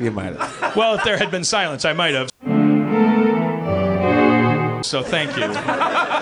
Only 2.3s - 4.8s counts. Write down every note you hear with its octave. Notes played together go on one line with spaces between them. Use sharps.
D3 F3 G#3 A3 C4
G#3 A3 B3 A4 A#4
E3
F#2 E3 G4 D5
A#2 D4 F#4 G#4 C5
D#3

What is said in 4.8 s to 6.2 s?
So thank you. But,